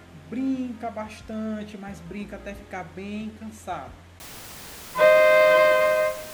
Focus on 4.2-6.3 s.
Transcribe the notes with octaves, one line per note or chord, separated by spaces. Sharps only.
C5 D#5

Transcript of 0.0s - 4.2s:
Brinca bastante, mas brinca até ficar bem cansado,